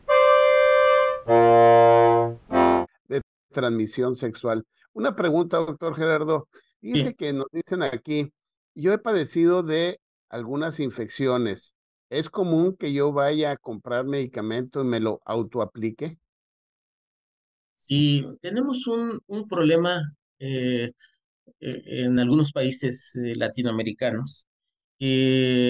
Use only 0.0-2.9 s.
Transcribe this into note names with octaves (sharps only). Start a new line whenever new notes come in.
C5 D5
A#2
F2 F3 G3 A3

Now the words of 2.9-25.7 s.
de Transmisión Sexual. Una pregunta, doctor Gerardo. Dice que nos dicen aquí, yo he padecido de algunas infecciones. ¿Es común que yo vaya a comprar medicamento y me lo autoaplique? Sí, tenemos un, un problema eh, eh, en algunos países eh, latinoamericanos,